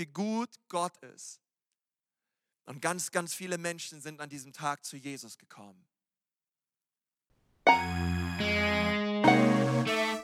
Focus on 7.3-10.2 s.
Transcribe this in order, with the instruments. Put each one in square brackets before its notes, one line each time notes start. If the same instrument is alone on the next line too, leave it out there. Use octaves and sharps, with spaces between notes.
[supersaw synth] F2 G#6 D#7 [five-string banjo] F#5 A#5
[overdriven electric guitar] G#3
[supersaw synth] C3 A#3 C#5 [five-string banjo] D#4 F#5
[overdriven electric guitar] A3 [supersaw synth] E5 D6 B6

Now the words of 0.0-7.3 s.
wie gut Gott ist. Und ganz, ganz viele Menschen sind an diesem Tag zu Jesus gekommen.